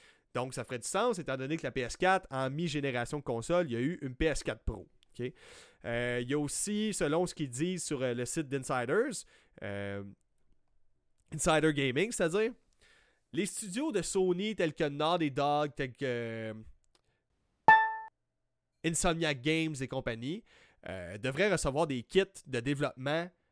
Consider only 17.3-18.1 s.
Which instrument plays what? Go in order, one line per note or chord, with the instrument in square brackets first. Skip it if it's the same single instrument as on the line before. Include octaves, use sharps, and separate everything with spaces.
[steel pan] A5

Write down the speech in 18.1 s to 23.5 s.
Insomniac Games et compagnie, devraient recevoir des kits de développement